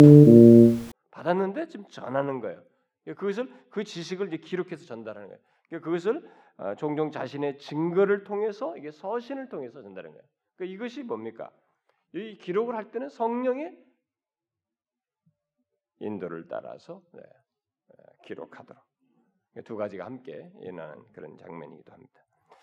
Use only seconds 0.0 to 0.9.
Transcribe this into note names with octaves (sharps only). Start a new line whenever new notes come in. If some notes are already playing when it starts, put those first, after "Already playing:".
Already playing: D3
A#2